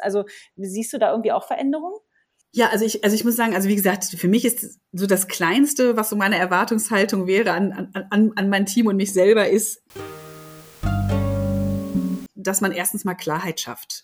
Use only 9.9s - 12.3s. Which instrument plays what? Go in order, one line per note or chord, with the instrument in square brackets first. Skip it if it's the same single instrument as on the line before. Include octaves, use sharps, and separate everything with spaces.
[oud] D#3 G4
[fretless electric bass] G1 G2 [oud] D#3 F5
[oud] G3 A3 C#4
[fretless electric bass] F#3 C4